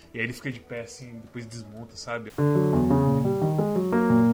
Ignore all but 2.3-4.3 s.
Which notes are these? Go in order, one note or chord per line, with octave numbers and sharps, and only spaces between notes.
D3
F#3
E2
C#3
A#2
G3
D#3
G#3
F#3
A#3
A#2